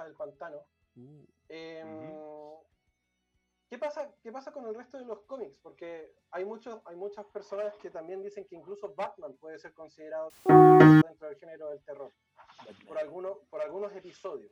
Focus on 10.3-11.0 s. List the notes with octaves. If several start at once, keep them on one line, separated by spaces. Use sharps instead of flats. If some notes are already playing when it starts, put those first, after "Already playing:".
D#3 F#4
D#3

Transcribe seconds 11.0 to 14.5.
dentro del género del terror, por, algunos por algunos episodios.